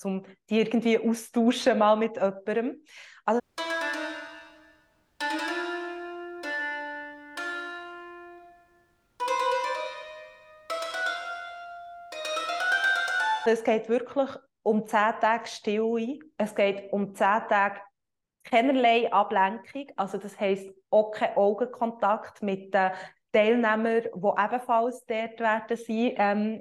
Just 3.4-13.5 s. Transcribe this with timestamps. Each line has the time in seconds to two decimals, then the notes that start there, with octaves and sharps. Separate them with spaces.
3.58 E4
3.70 E4
3.81 D4
3.93 D#4
5.20 D4
5.30 D#4
5.39 E4
5.48 F4
6.43 D4
7.37 F4
9.20 B4
9.28 C5
9.39 B4
9.51 C5
9.64 D5
9.75 D#5
10.70 E5
10.82 E5
10.94 F#5
11.06 F5
12.12 D#5
12.25 D#5
12.36 E5
12.49 F5
12.60 F#5
12.72 G5
12.84 F#5
12.95 F5
13.08 F#5
13.20 A5